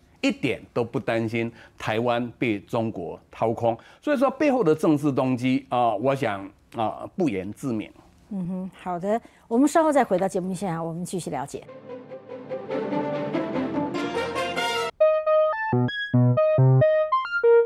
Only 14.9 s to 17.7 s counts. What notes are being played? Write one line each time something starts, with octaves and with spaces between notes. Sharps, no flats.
D#5
D#5
A5
B2
G#6
B2
D#5
C3
D#5
C6
F6
A#4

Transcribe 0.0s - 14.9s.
一点都不担心台湾被中国掏空。所以说背后的政治动机啊，我想啊不言自明。嗯哼，好的，我们稍后再回到节目现场，我们继续了解。